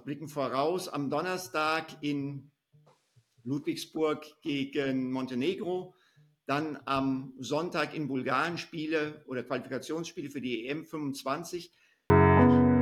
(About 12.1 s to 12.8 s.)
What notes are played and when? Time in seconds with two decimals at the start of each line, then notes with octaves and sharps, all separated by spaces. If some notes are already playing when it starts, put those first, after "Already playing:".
Already playing: F#2 C#3 E4
12.37 B3